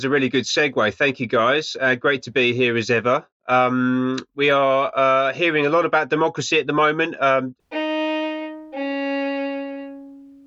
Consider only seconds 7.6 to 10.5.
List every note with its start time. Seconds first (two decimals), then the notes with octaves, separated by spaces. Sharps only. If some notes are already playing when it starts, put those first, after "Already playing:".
7.72 D#4
8.74 C#4